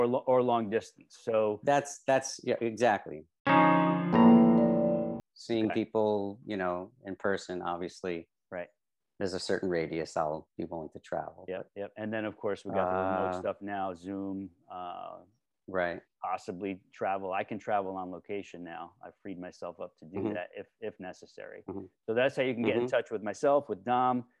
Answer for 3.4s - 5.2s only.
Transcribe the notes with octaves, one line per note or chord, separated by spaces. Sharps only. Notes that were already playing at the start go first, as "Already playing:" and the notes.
D3 F3 C#4 D#4
E2 A2 A#3 A#5
D5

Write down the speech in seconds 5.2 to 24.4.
seeing okay. people you know in person. Obviously, right. There's a certain radius I'll be willing to travel. Yep, yep. And then of course we got the remote uh, stuff now, Zoom. Uh, right. Possibly travel. I can travel on location now. I've freed myself up to do mm-hmm. that if if necessary. Mm-hmm. So that's how you can get mm-hmm. in touch with myself, with Dom.